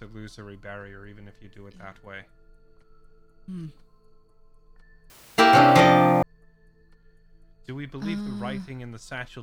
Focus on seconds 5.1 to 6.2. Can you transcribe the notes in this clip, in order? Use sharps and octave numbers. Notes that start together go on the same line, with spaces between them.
A#3 E4 G4 A#4
C3 C#4 D4
F3 D5 D#5